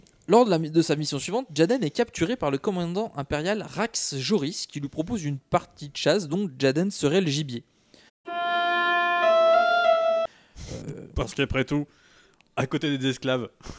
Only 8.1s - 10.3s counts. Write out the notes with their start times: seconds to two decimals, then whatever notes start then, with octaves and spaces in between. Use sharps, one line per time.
8.31 F4
9.23 E5
9.54 F5
9.84 E5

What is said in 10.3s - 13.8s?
Euh, Parce qu'après tout, à côté des esclaves,